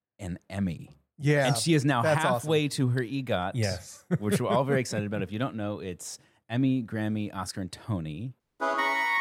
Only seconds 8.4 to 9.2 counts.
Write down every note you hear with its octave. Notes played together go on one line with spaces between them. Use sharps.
C#4 E4 G#4 B4
A#5 B5 C#6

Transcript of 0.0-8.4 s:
an Emmy. Yeah. and she is now that's halfway to her EGOT. Yes. which we're all very excited about. If you don't know, it's Emmy, Grammy, Oscar, and Tony.